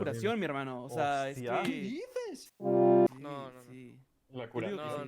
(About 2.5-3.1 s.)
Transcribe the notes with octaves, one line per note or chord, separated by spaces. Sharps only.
C3 G3 F4